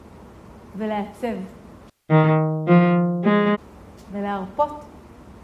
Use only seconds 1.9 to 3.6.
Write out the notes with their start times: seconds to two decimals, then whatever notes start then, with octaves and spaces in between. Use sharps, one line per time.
2.10 D#3
2.68 F3
3.24 G#3